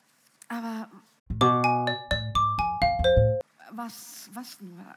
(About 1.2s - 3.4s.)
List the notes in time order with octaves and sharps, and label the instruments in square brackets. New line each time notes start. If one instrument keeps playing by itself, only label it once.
[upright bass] A2
[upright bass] B2 [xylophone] D6
[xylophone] G#5
D5
[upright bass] A2 [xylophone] D5
[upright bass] G#2 [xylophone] D6
[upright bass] F2 [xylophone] G#5
[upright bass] E2 [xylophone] F5
[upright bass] F2
[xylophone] C5
[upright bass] A2